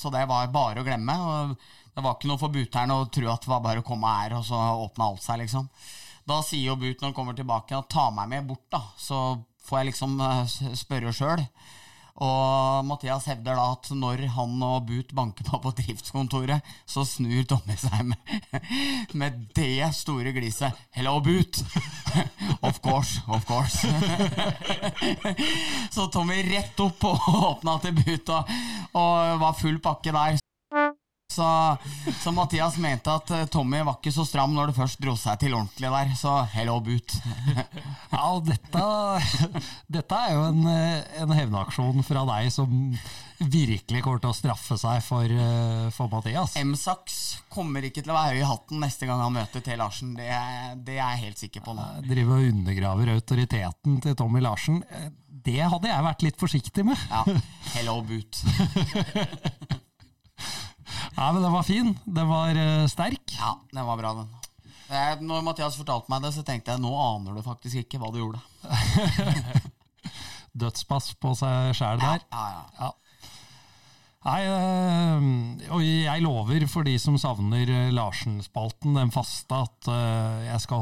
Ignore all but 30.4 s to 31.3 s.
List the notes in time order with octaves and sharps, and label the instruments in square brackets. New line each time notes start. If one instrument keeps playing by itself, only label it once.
[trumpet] D4